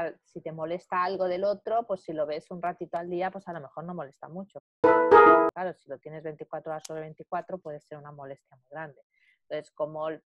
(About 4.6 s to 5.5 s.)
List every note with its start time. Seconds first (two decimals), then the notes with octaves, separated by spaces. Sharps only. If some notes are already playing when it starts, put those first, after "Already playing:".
4.84 E4 A4 B4
5.11 G#4 A#4
5.26 E4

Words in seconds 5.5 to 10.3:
Claro, si lo tienes 24 horas sobre 24, puede ser una molestia muy grande. Entonces, ¿cómo,